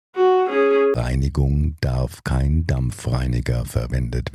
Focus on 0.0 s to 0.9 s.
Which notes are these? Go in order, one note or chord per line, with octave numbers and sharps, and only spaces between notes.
F#4
C#4 G#4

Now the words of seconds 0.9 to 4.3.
Reinigung darf kein Dampfreiniger verwendet